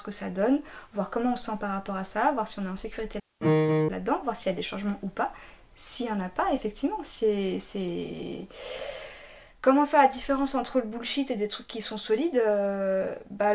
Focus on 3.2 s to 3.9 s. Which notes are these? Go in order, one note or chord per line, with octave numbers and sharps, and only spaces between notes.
D#3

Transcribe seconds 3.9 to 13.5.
là-dedans, voir s'il y a des changements ou pas. S'il y en a pas, effectivement, c'est. Comment faire la différence entre le bullshit et des trucs qui sont solides euh, bah,